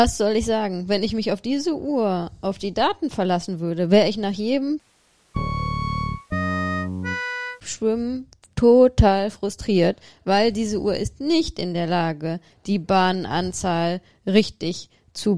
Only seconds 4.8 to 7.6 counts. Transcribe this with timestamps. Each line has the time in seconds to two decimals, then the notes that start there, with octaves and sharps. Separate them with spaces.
5.36 D1 C#6
6.32 F#2 D#5
7.04 B4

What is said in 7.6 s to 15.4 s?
Schwimmen total frustriert, weil diese Uhr ist nicht in der Lage, die Bahnanzahl richtig zu